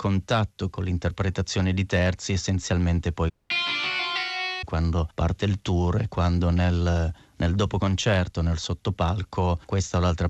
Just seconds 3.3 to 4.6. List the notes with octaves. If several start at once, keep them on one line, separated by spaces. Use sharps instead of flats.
F4
D4
F#4
F4
F#4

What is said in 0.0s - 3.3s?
contatto con l'interpretazione di terzi essenzialmente poi